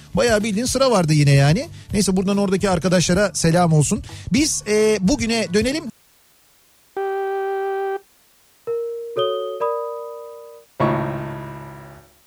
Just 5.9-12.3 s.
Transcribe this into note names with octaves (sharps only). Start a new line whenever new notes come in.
G4
A#4
F#4 A4 C#5 D#6 G7
A#4 D5 B5 D#6
G#1 C#2 A2 D#4 C#6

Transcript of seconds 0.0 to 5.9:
Bayağı bildiğin sıra vardı yine yani. Neyse buradan oradaki arkadaşlara selam olsun. Biz e, bugüne dönelim.